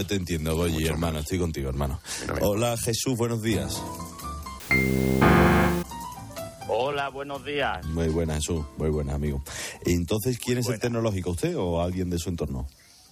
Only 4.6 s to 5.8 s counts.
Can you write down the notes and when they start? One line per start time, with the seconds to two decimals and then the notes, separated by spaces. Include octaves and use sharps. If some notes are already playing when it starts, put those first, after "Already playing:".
4.71 C2 C7
5.21 G1 D2 F3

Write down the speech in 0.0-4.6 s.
yo te entiendo, Goyi, hermano. Estoy contigo, hermano. Hola, Jesús, buenos días.